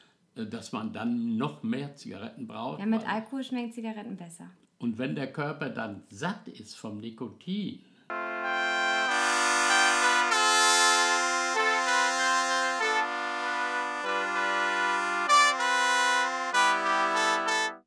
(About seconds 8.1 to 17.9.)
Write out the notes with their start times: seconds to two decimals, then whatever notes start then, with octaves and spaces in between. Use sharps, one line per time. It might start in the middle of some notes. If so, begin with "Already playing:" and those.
Already playing: A3 C4 F4
8.45 G5
9.07 B3 D4 F4
9.69 G5
10.00 B4
10.31 C4 F4 A4
11.56 C4 F4 A4
11.86 B4
12.17 C5
12.49 C5
12.79 B3 D4 F4 A4
13.42 B4
14.04 G3 D4 F4 B4
14.35 B4
15.28 C4 F4 D5
15.60 B4
16.53 G3 B3 E4 G4 B4
16.84 G4
17.14 A4
17.46 A4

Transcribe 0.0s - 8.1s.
äh, dass man dann noch mehr Zigaretten braucht. Ja, mit Alkohol schmecken Zigaretten besser. und wenn der Körper dann satt ist vom Nikotin,